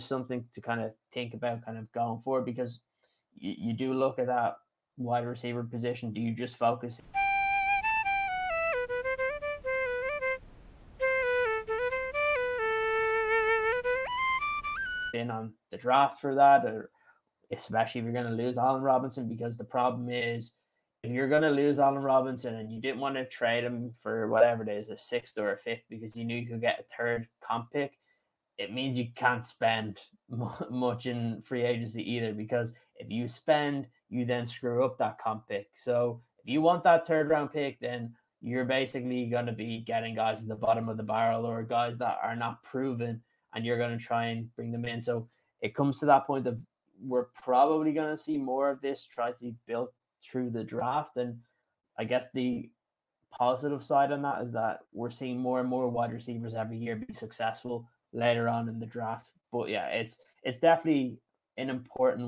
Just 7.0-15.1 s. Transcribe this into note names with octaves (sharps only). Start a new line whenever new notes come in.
G5
A5
G5
F#5
E5
B4
B4
C5
C5
D5
D5
C5
B4
C5
D5
C5
C5
B4
A4
A4
B4
C5
D5
B4
A4
B4
B4
C5
B5
C6
D6
D6
G6
F#6